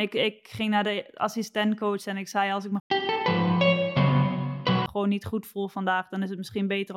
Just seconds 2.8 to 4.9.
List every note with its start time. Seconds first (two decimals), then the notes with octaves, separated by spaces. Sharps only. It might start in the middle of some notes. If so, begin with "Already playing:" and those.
2.91 G4
3.09 A4
3.26 G#2 F3 B4
3.61 C#5
3.96 C#3 F#3 B3 C5
4.67 B2 F#3 B4